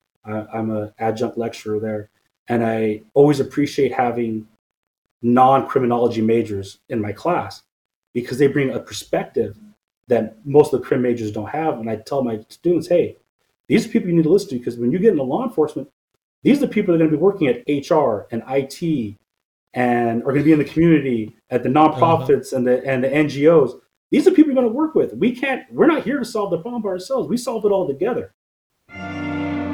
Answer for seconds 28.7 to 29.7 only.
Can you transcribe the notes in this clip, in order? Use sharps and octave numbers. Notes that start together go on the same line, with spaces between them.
F#2 D#3 F#3 B3 D4 F5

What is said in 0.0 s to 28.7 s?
I, I'm an adjunct lecturer there, and I always appreciate having non-criminology majors in my class because they bring a perspective that most of the crim majors don't have. And I tell my students, hey, these are people you need to listen to because when you get into law enforcement, these are the people that are going to be working at HR and IT and are going to be in the community at the nonprofits uh-huh. and the and the NGOs. These are people you're going to work with. We can't. We're not here to solve the problem by ourselves. We solve it all together.